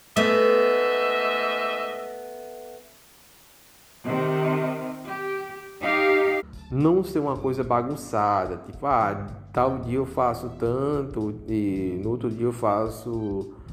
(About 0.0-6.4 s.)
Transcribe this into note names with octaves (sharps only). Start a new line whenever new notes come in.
G#2 A3 B3 D#5 E5
C3 D#3
G4
D#4 G4 F5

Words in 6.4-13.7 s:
não ser uma coisa bagunçada, tipo, ah, tal dia eu faço tanto e no outro dia eu faço